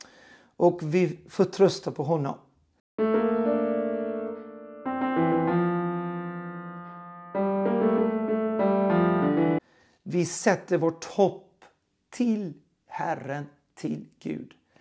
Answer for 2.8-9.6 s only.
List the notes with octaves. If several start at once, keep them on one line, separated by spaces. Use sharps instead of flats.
A3
A#3
D4
C4
C4
E3
E3
F3
G3
A#3
A3
A3
A3
G3
F3
D3
E3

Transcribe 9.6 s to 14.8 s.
Vi sätter vårt hopp till Herren, till Gud.